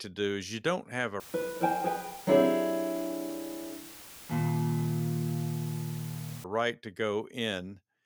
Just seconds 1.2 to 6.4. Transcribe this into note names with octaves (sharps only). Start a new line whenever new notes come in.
B4
A#4 C5 G5 G#5
G#4 B4 G5
F#3 C4 D4 E4 G4 G#4
D#2 A#2